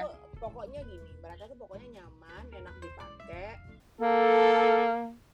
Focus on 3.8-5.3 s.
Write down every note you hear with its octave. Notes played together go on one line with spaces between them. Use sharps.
A#3 A4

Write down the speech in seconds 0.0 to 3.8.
tuh, pokoknya gini mereka tuh pokoknya nyaman enak dipakai